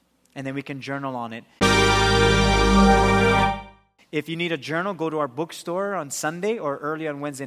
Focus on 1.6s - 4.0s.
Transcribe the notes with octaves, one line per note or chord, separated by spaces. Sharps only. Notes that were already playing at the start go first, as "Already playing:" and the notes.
G#1 G3 A#4 G5 D6